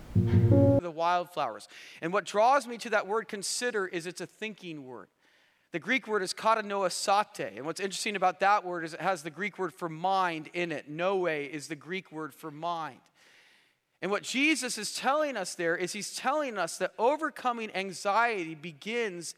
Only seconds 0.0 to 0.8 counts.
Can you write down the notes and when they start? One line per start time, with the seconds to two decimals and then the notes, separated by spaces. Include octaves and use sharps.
0.15 A#2
0.33 A#2
0.51 C#4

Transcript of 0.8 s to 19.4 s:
the wildflowers. And what draws me to that word consider is it's a thinking word. The Greek word is katanoesate. And what's interesting about that word is it has the Greek word for mind in it. Noe is the Greek word for mind. And what Jesus is telling us there is he's telling us that overcoming anxiety begins